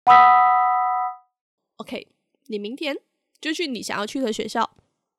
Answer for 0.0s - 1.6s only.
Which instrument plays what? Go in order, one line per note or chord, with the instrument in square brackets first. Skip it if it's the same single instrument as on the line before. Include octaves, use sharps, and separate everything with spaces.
[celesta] F#5 B5 D#6 E6 B6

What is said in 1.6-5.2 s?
，OK，你明天就去你想要去的学校，